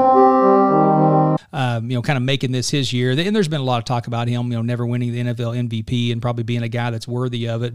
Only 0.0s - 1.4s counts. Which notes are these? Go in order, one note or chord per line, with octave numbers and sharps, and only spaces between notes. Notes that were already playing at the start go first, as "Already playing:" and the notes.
Already playing: C4
G4
G3
D#3
C4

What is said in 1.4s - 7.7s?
um, you know, kind of making this his year. And there's been a lot of talk about him, you know, never winning the NFL MVP and probably being a guy that's worthy of it.